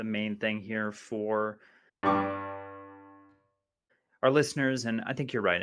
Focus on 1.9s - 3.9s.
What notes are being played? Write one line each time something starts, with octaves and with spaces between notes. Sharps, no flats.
G2 G3 C#6 D6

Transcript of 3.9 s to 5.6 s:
our listeners. And I think you're right.